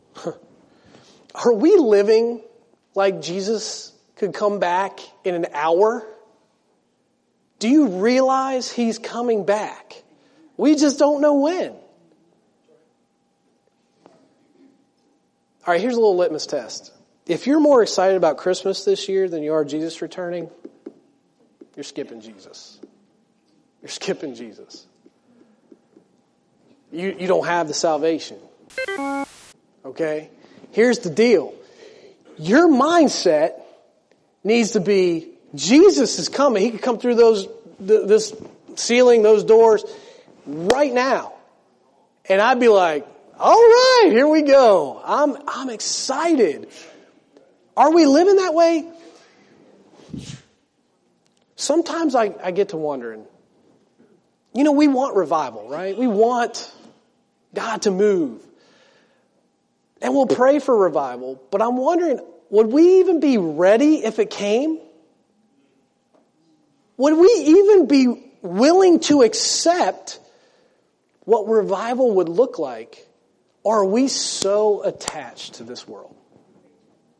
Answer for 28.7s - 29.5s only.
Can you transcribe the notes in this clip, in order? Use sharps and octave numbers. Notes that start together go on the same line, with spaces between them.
C5
G4
C#4